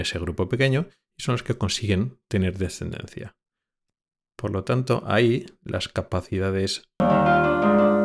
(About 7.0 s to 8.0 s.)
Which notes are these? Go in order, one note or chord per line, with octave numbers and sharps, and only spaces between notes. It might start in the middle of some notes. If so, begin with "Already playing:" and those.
Already playing: D#2 G3 G4
D#3
F4
D4
G#2
D4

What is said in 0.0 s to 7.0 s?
ese grupo pequeño y son los que consiguen tener descendencia. Por lo tanto, ahí las capacidades